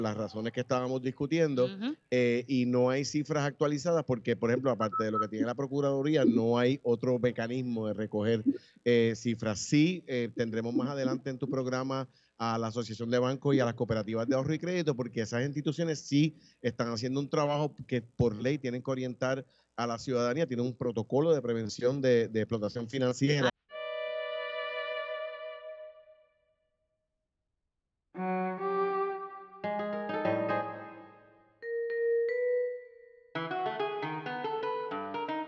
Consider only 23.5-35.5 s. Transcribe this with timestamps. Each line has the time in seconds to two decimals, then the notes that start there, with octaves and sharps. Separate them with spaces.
23.72 B4 D5 D#5
28.16 F#3
28.60 G4
29.64 G#3
29.79 G#4
29.93 A#4
30.09 D#4 A4
30.25 A2 G3 D#5
30.49 G#4 C5 D#5
31.62 A#4
31.90 A#4
32.29 B4
33.35 E3
33.51 F#4
33.66 A3
33.79 G#4
34.02 D#3
34.26 B3
34.44 A4
34.63 B4
34.91 G2
35.14 A#4
35.28 D#4